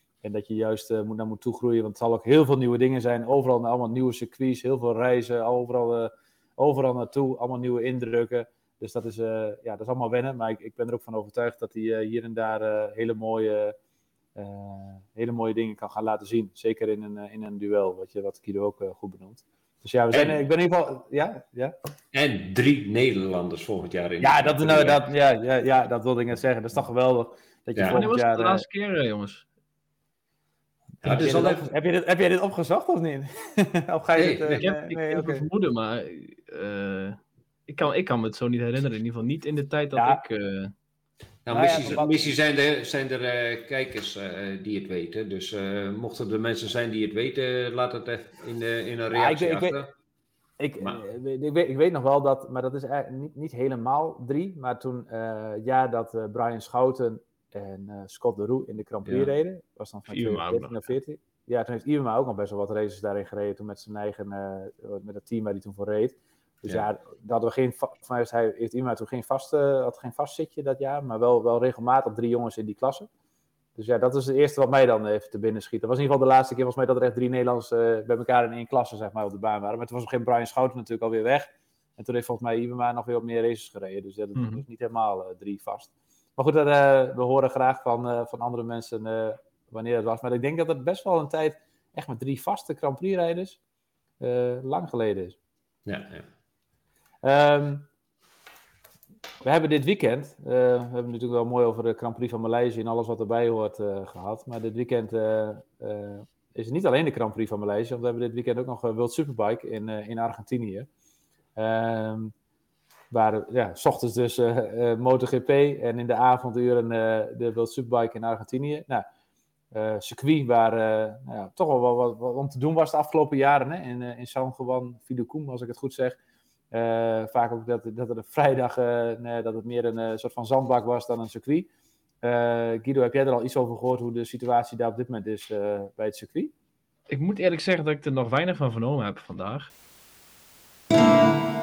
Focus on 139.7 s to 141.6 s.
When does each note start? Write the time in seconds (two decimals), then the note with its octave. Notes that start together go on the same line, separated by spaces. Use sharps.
140.90 E4
140.94 D3
140.98 A#3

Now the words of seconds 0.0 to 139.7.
En dat je juist uh, moet, naar moet toegroeien. Want het zal ook heel veel nieuwe dingen zijn. Overal allemaal nieuwe circuits, heel veel reizen, overal, overal naartoe, allemaal nieuwe indrukken. Dus dat is, ja, dat is allemaal wennen. Maar ik, ik ben er ook van overtuigd dat hij hier en daar hele, mooie, hele mooie dingen kan gaan laten zien. Zeker in een, in een duel, wat, je, wat Guido ook goed benoemt. Dus ja, we zijn, en, ik ben in ieder geval. Ja, ja. En drie Nederlanders volgend jaar in. Ja, dat, nou, dat, ja, ja, ja, dat wilde ik net zeggen. Dat is toch geweldig. Dat je ja. volgend jaar. de laatste keer, jongens. Ja, heb, je dit, heb, je dit, heb jij dit opgezocht of niet? of ga je nee, het, nee, ik heb, nee, ik heb okay. vermoeden, maar ik kan, ik kan me het zo niet herinneren. In ieder geval niet in de tijd dat ja. ik. Uh... Nou, misschien, ja, misschien zijn er, zijn er uh, kijkers uh, die het weten. Dus mochten er mensen zijn die het weten, laat het even in, in een reactie ja, ik, achter. Ik, ik, maar, ik, weet, ik weet nog wel dat, maar dat is niet, niet helemaal drie. Maar toen, ja, dat Brian Schouten en Scott de Roe in de Grand Prix ja. reden, was dan van 2014 naar 14. Ja, toen heeft Iwema ook nog best wel wat races daarin gereden. Toen met zijn eigen, met het team waar hij toen voor reed. Dus ja, ja hadden we geen, vanuit hij heeft iemand toen geen vast, had geen vast zitje dat jaar, maar wel, wel regelmatig drie jongens in die klasse. Dus ja, dat is het eerste wat mij dan even te binnen schiet. Dat was in ieder geval de laatste keer volgens mij dat er echt drie Nederlanders uh, bij elkaar in één klasse zeg maar, op de baan waren. Maar toen was nog geen Brian Schouten natuurlijk alweer weg. En toen heeft volgens mij Ibema nog weer op meer races gereden. Dus dat mm -hmm. was niet helemaal uh, drie vast. Maar goed, dat, we horen graag van, van andere mensen wanneer het was. Maar ik denk dat het best wel een tijd echt met drie vaste Grand Prix rijders lang geleden is. Ja, ja. Um, we hebben dit weekend, we hebben natuurlijk wel mooi over de Grand Prix van Maleisië en alles wat erbij hoort gehad. Maar dit weekend is het niet alleen de Grand Prix van Maleisië, want we hebben dit weekend ook nog World Superbike in, in Argentinië. Ehm, waar, ja, s ochtends dus MotoGP en in de avonduren de World Superbike in Argentinië. Nou, circuit waar nou toch wel wat, wat, om te doen was de afgelopen jaren. Hè? In, in San Juan Vidocum, als ik het goed zeg. Vaak ook dat, dat het een vrijdag, nee, dat het meer een soort van zandbak was dan een circuit. Guido, heb jij er al iets over gehoord hoe de situatie daar op dit moment is bij het circuit? Ik moet eerlijk zeggen dat ik er nog weinig van vernomen heb vandaag.